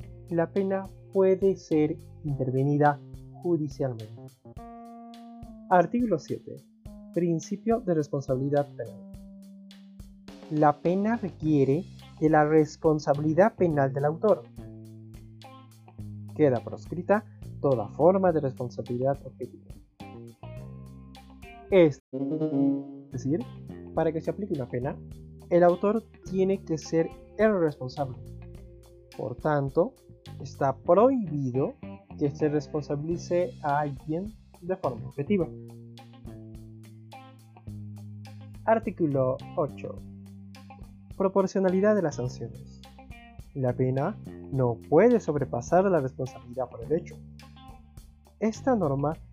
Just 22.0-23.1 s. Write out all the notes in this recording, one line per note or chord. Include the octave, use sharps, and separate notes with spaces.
C3
C#3
D#3
D#3
C#3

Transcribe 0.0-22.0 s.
la pena puede ser intervenida judicialmente. Artículo 7. Principio de responsabilidad penal. La pena requiere de la responsabilidad penal del autor. Queda proscrita toda forma de responsabilidad objetiva. Es